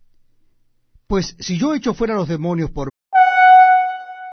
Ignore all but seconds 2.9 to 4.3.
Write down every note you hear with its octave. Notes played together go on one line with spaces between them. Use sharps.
F#5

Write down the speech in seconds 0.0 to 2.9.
Pues si yo echo fuera los demonios por